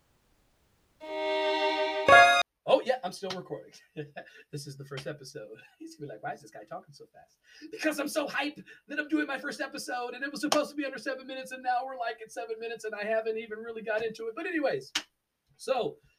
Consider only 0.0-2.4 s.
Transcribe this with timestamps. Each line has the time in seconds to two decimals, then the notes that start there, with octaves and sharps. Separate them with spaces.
1.07 D#4 G4
2.09 C#5 F5 D#6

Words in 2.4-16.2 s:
Oh, yeah, I'm still recording. this is the first episode. He's gonna be like, why is this guy talking so fast? Because I'm so hyped that I'm doing my first episode and it was supposed to be under seven minutes, and now we're like at seven minutes and I haven't even really got into it. But, anyways, so